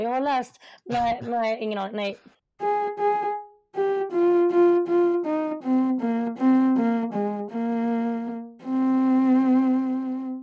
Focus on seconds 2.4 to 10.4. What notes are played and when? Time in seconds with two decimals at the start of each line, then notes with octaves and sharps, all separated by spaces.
2.61 G#4
2.99 G#4
3.75 G4
4.12 F4
4.50 F4
4.88 F4
5.25 D#4
5.63 C4
6.01 A#3
6.38 C4
6.77 A#3
7.13 G#3
7.51 A#3
8.65 C4